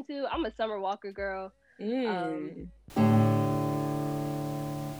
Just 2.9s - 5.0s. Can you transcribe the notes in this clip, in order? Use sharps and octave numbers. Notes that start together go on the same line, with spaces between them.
A2 D3 G4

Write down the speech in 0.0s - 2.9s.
to? I'm a Summer Walker girl. Mm. Um,